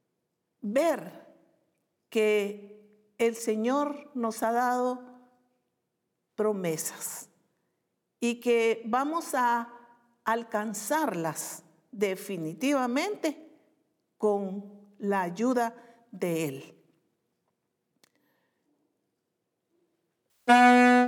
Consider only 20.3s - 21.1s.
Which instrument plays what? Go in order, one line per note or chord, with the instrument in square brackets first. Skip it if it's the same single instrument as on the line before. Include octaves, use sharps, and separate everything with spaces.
[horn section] B3